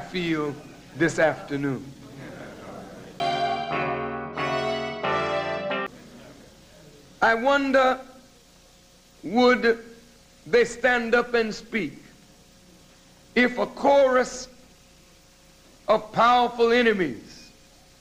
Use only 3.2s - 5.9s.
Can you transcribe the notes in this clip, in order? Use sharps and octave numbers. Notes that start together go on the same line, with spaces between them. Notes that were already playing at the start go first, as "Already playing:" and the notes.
Already playing: D#2 C#3 F#3 F5 G5
D#2 C#3 F#3
D#2 C#3 F#3 E5 F#5
F2 D3 G3 C4 D5 E5
G3 C4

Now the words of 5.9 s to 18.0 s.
I wonder, would they stand up and speak if a chorus of powerful enemies